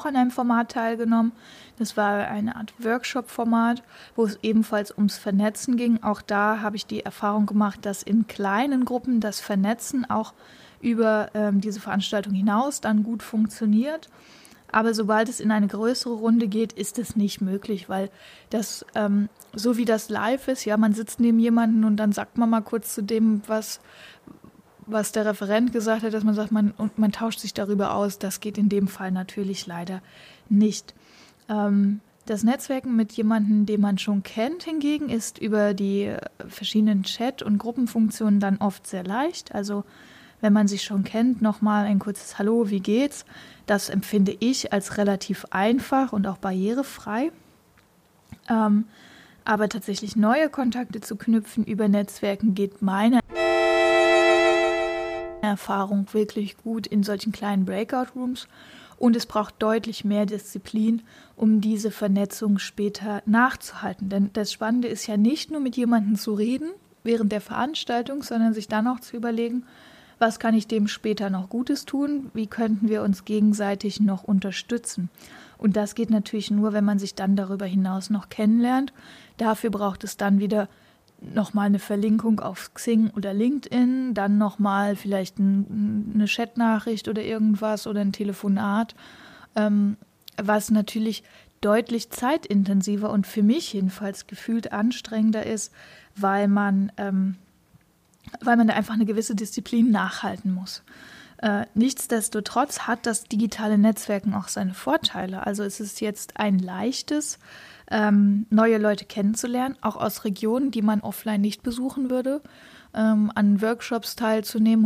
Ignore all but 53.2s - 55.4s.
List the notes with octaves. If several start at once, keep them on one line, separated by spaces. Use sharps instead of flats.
F4 A4 E5 G5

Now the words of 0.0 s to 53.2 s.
an einem Format teilgenommen. Das war eine Art Workshop-Format, wo es ebenfalls ums Vernetzen ging. Auch da habe ich die Erfahrung gemacht, dass in kleinen Gruppen das Vernetzen auch über ähm, diese Veranstaltung hinaus dann gut funktioniert. Aber sobald es in eine größere Runde geht, ist es nicht möglich, weil das, ähm, so wie das live ist, ja, man sitzt neben jemanden und dann sagt man mal kurz zu dem, was, was der Referent gesagt hat, dass man sagt, man, und man tauscht sich darüber aus, das geht in dem Fall natürlich leider nicht. Ähm, das Netzwerken mit jemandem, den man schon kennt, hingegen ist über die verschiedenen Chat- und Gruppenfunktionen dann oft sehr leicht. Also wenn man sich schon kennt, nochmal ein kurzes Hallo, wie geht's? Das empfinde ich als relativ einfach und auch barrierefrei. Ähm, aber tatsächlich neue Kontakte zu knüpfen über Netzwerken geht meiner